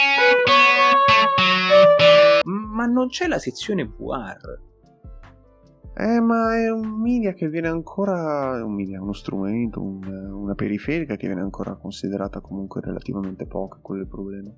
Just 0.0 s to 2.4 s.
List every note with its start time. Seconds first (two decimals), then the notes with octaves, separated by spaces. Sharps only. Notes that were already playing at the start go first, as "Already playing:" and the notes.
Already playing: C#4
0.18 B4
0.48 B3 C#5
0.78 C#5
1.09 A3
1.38 F#3
1.69 D5
2.00 E3 D5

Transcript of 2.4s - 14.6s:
Ma non c'è la sezione VR. Eh, ma è un media che viene ancora. Un media, uno strumento, un, una periferica che viene ancora considerata comunque relativamente poca. Quello è il problema.